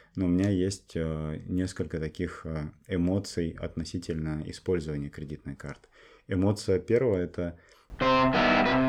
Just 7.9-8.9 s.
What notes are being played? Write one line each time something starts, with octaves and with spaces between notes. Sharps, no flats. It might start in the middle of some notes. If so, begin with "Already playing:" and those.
C3 C5
D#3 G3 B3 E4
C3 B4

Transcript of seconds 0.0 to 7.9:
но у меня есть э, несколько таких э, эмоций относительно использования кредитной карты. Эмоция первая– это